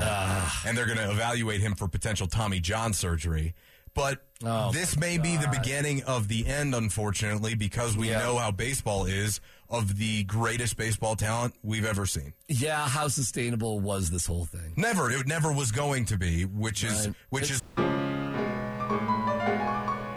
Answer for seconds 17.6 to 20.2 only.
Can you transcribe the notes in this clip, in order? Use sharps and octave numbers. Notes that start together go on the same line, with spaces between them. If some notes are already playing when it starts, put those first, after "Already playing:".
C#3 F3 G#3 D6
B2 G#3
D6
A2 G#3 C#6
B5
D5
F5
B2 G#3 F#5
G#5
C#6
D6
C#6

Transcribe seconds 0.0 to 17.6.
Ah. And they're going to evaluate him for potential Tommy John surgery. But Oh, this may be the beginning of the end, unfortunately, because we Yeah. know how baseball is of the greatest baseball talent we've ever seen. Yeah, how sustainable was this whole thing? Never. It never was going to be, which is Right. which It's-